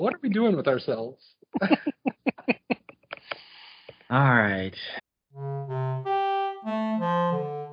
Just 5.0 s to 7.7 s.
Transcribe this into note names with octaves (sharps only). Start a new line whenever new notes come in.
C#3
C3
G4
A3
F3
D3